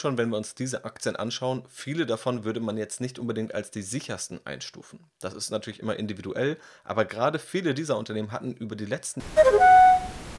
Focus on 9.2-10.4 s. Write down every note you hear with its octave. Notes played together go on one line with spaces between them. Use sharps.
D#5
C5
G#4
F#5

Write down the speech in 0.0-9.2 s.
schon, wenn wir uns diese Aktien anschauen, viele davon würde man jetzt nicht unbedingt als die sichersten einstufen. Das ist natürlich immer individuell, aber gerade viele dieser Unternehmen hatten über die letzten